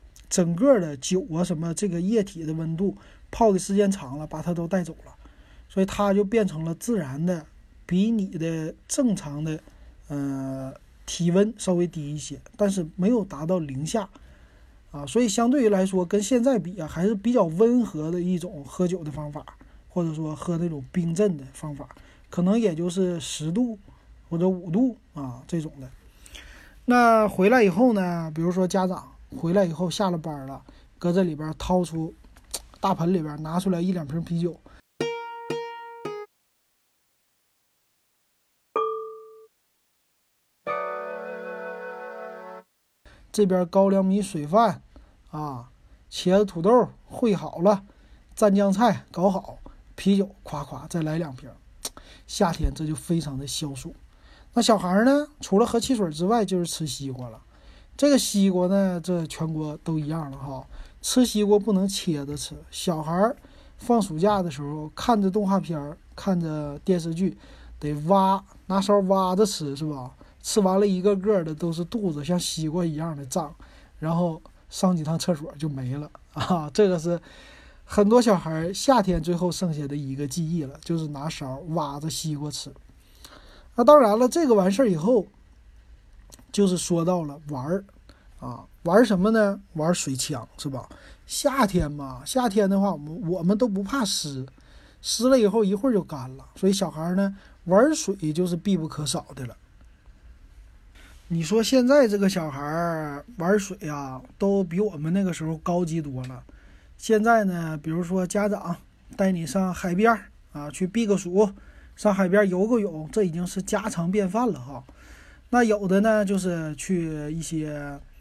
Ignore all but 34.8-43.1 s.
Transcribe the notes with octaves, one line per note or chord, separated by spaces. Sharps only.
A#4
A#4
G#4
A4 D6
F#3 A3 B4 D5 D#6 C#7